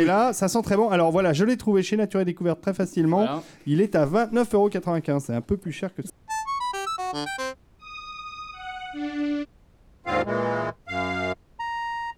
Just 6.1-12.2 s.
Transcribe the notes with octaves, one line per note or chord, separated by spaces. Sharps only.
A5
C#6
B5
G4
E6
F#4
D3
G5
C4
D#6
F#5
D4
D#2 G#2 D3 C4 F4 F5
A#2 E3 G#3
F#2 F5
A#5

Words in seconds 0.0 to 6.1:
est là, ça sent très bon. Alors voilà, je l'ai trouvé chez Nature et Découverte très facilement. Voilà. Il est à 29,95€. C'est un peu plus cher que ça.